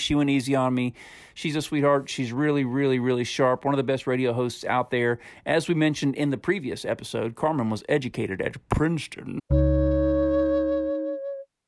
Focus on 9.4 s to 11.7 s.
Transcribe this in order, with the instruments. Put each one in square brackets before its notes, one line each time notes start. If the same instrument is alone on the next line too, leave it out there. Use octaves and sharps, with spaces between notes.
[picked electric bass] C#2 [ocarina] D#4 [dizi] C#5